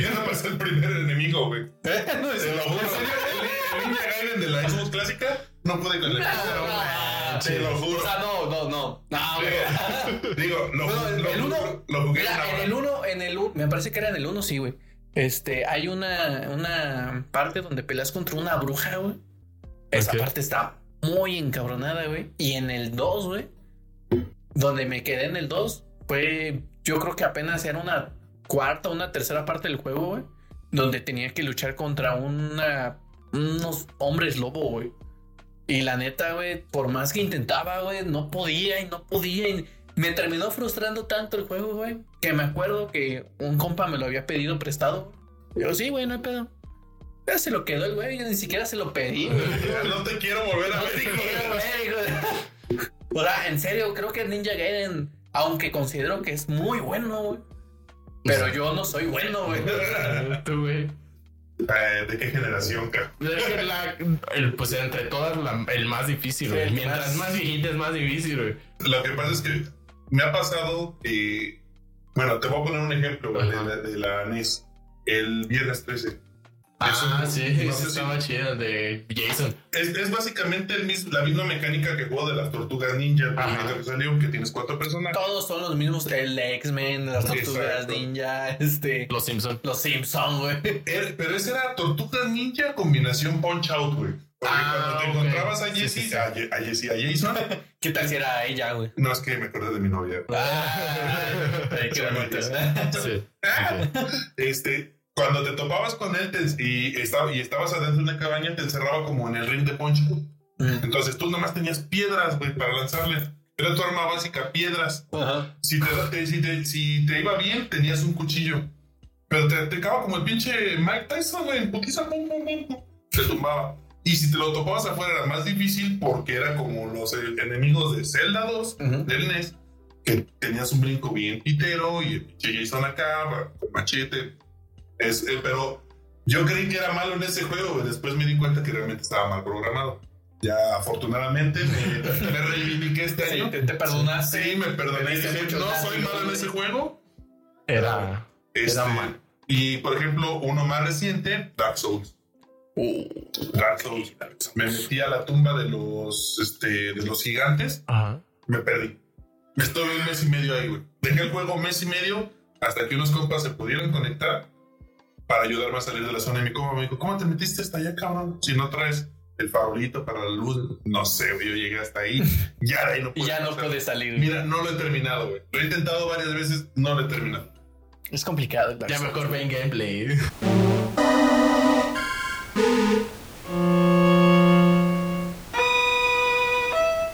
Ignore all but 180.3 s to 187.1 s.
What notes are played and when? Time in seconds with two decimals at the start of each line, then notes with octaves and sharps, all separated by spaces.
180.42 A2 F#3 G3
180.97 B3 C4 D4 D#5 B5 A#6
181.95 C6 F6 G6 G#6 C#7
182.56 G#3 B3 A4 A#4
183.49 F3 C#5
185.54 B4 D#6
186.74 E5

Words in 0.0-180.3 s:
Ya no pasó el primer enemigo, güey. no, Te lo juro. El Ninja Gaiden de la Xbox clásica no pude con el Te lo juro. O sea, no, no, no. No, güey. Digo, lo, Bueno, el, lo- el uno, lo jugué mira, en el uno, en el uno, me parece que era en el uno, sí, güey. Este, hay una, una parte donde peleas contra una bruja, güey. Esa parte está muy encabronada, güey. Y en el 2, güey, donde me quedé en el 2, fue, yo creo que apenas era una cuarta, una tercera parte del juego, güey, donde tenía que luchar contra una, unos hombres lobo, güey. Y la neta, güey, por más que intentaba, güey, no podía y no podía. Y me terminó frustrando tanto el juego, güey, que me acuerdo que un compa me lo había pedido prestado. Yo, sí, güey, no hay pedo. Ya se lo quedó el güey, yo ni siquiera se lo pedí. No te quiero volver a No ver, te hijo de- quiero ver, hijo de- O sea, en serio, creo que Ninja Gaiden, aunque considero que es muy bueno, güey. Pero yo no soy bueno, güey. Tú, güey. Eh, ¿De qué generación, cara? Es que la- el, pues entre todas, la- el más difícil, güey. Mientras más- más viejita es más difícil, güey. Lo que pasa es que me ha pasado que. Bueno, te voy a poner un ejemplo güey, de, de la NES. El viernes 13. Ah, Eso, sí, no si- estaba chido de Jason. Es, es básicamente el mismo, la misma mecánica que juego de las tortugas ninja, que salió, que tienes cuatro personajes. Todos son los mismos. El X-Men, las tortugas Exacto. ninja, este. Los Simpson. Los Simpson, güey. Er- pero ese era Tortugas Ninja combinación Punch Out, güey. Porque Ah, cuando te encontrabas a Sí, Jesse, sí, sí. A, a Jesse, a Jason, ¿Qué tal si era ella, güey? no es que me acordé de mi novia. Ay, qué bonito. Sí. Este, cuando te topabas con él te- y, estaba, y estabas adentro de una cabaña, te encerraba como en el ring de Punch. Mm. Entonces tú nomás tenías piedras, güey, para lanzarle. Era tu arma básica, piedras. Ajá. Si te, te- si, te, si te iba bien, tenías un cuchillo. Pero te, te acaba como el pinche Mike Tyson, güey, en putiza, pum, pum, pum, pum. Te tumbaba. Y si te lo topabas afuera era más difícil porque era como los enemigos de Zelda 2, Ujú. del NES, que tenías un brinco bien pitero y el pinche Jason acá, machete. Es, eh, pero yo creí que era malo en ese juego, y después me di cuenta que realmente estaba mal programado. Ya afortunadamente me, me reivindiqué este Sí, año. te, te perdonaste. Sí, me perdoné. Dije, no soy malo en ese juego. Era. Este, Era mal. Y por ejemplo, uno más reciente, Dark Souls. Dark Souls. Me metí a la tumba de los, este, de los gigantes. Ajá. Me perdí. Me estuve un mes y medio ahí, güey. Dejé el juego un mes y medio hasta que unos compas se pudieran conectar para ayudarme a salir de la zona. Y mi compa me dijo, ¿cómo te metiste hasta allá, cabrón? Si no traes el farolito para la luz. No sé, güey. Yo llegué hasta ahí. Ya de ahí no Y pude ya no pasar. puede salir. Mira, no lo he terminado, güey. Lo he intentado varias veces, no lo he terminado. es complicado. Ya mejor ven gameplay.